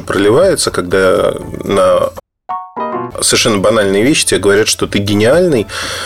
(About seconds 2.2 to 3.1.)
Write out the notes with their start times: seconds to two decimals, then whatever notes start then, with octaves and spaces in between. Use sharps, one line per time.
2.49 F#5 A#5 C#6
2.77 A#3 G4 D#5 A5 B5
2.92 B2 F4 F#4 C6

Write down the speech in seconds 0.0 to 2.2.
проливается, когда на